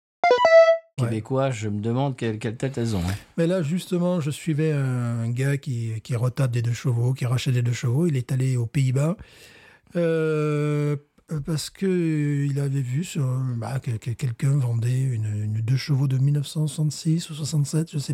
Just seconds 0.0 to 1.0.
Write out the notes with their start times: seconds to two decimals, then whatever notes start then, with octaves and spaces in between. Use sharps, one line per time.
0.24 F5
0.31 B4
0.38 B5
0.45 E5